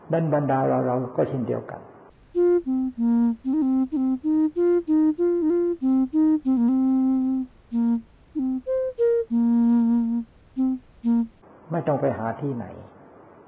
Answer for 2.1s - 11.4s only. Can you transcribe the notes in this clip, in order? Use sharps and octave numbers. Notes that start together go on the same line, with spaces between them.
F4
C4
A#3
C4
D#4
C4
D#4
C4
D#4
F4
D#4
F4
D#4
F4
C4
D#4
C4
A#3
C4
A#3
D#4
C4
C5
A#4
A#3
C4
A#3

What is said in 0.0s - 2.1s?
ดันบรรดาเราเราก็เช่นเดียวกัน